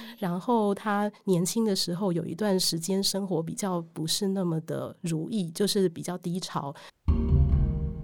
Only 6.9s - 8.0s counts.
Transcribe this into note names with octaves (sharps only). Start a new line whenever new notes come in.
D#2
C#3
D#3 G#3